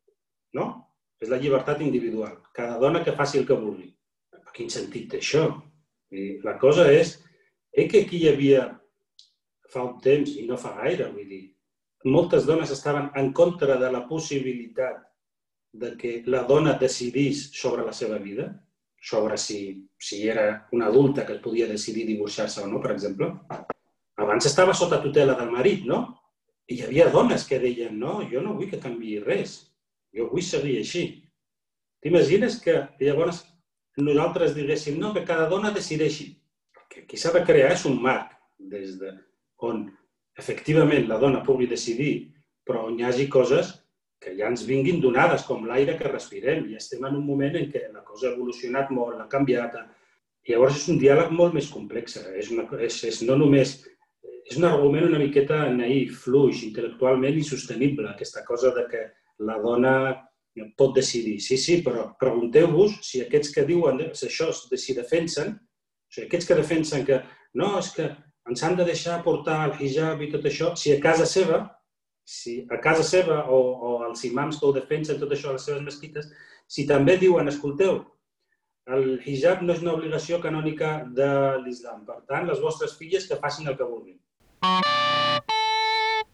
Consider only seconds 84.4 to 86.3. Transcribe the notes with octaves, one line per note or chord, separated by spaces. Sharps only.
F#3
B2 D5
A4